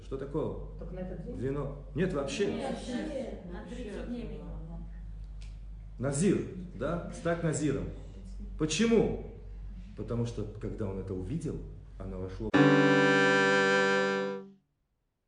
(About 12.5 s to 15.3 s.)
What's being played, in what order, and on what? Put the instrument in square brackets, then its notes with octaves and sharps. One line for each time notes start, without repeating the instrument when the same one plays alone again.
[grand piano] D3 C#4 [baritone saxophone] G3 [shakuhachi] B4